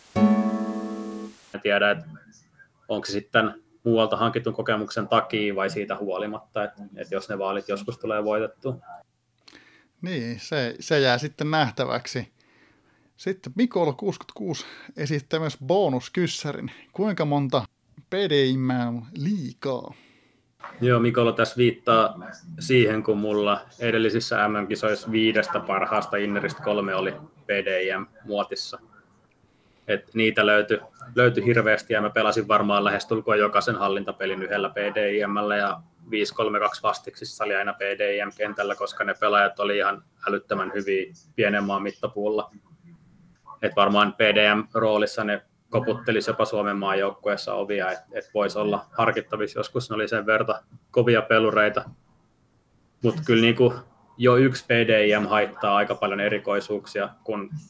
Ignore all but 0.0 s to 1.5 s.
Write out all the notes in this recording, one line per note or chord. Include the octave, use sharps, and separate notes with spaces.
G#3 A3 B3 E4 A4 C#5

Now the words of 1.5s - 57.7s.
en tiedä, että onko se sitten muualta hankitun kokemuksen takia vai siitä huolimatta, että, että jos ne vaalit joskus tulee voitettua. Niin, se, se jää sitten nähtäväksi. Sitten Mikola 66 esittää myös bonuskyssärin. Kuinka monta PDImää on liikaa? Joo, Mikola tässä viittaa siihen, kun mulla edellisissä MM-kisoissa viidestä parhaasta inneristä kolme oli PDIM-muotissa. Et niitä löytyi, löytyi hirveästi ja mä pelasin varmaan lähestulkoon jokaisen hallintapelin yhdellä PDIMllä ja 5-3-2 vastiksissa oli aina PDIM-kentällä, koska ne pelaajat oli ihan älyttömän hyviä pienen maan mittapuulla. Et varmaan PDM-roolissa ne koputtelisi jopa Suomen maajoukkueessa ovia, että et voisi olla harkittavissa. Joskus ne oli sen verta kovia pelureita. Mutta kyllä niinku jo yksi PDIM haittaa aika paljon erikoisuuksia, kun